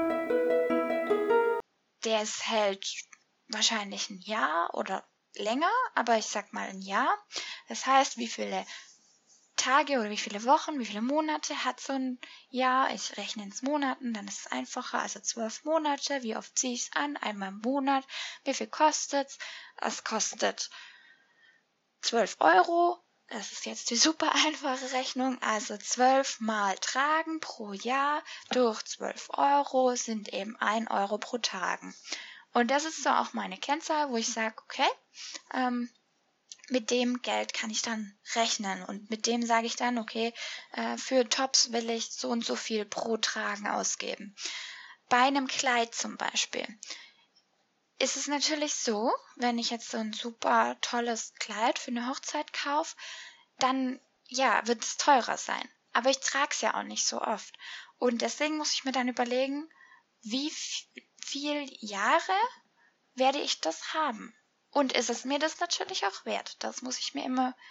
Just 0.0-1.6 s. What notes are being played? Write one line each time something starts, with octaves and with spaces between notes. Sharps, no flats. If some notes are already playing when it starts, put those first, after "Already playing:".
Already playing: E4
E5
B4
E5
E4
E5
G#4
A#4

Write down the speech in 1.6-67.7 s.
der es hält wahrscheinlich ein Jahr oder länger, aber ich sag mal ein Jahr. Das heißt, wie viele Tage oder wie viele Wochen, wie viele Monate hat so ein Jahr. Ich rechne ins Monaten, dann ist es einfacher. Also zwölf Monate. Wie oft ziehe ich es an? Einmal im Monat. Wie viel kostet es? Es kostet zwölf Euro. Das ist jetzt die super einfache Rechnung. Also zwölf mal tragen pro Jahr durch zwölf Euro sind eben ein Euro pro Tagen. Und das ist so auch meine Kennzahl, wo ich sage, okay, ähm, mit dem Geld kann ich dann rechnen und mit dem sage ich dann, okay, äh, für Tops will ich so und so viel pro Tragen ausgeben. Bei einem Kleid zum Beispiel ist es natürlich so, wenn ich jetzt so ein super tolles Kleid für eine Hochzeit kaufe, dann ja, wird es teurer sein. Aber ich trage es ja auch nicht so oft. Und deswegen muss ich mir dann überlegen, wie viel Jahre werde ich das haben? Und ist es mir das natürlich auch wert? Das muss ich mir immer